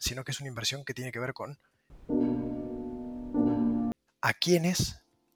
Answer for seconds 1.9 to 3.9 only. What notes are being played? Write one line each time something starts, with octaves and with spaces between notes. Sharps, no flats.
B2 A#3 D4 A#4
A#2 A#3 D4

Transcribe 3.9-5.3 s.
a quienes